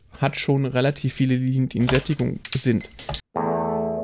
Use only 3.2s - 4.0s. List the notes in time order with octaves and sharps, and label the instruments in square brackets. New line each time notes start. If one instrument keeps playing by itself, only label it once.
[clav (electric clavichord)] E2 [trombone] A3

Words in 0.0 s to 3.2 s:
hat schon relativ viele Linien, die in Sättigung sind.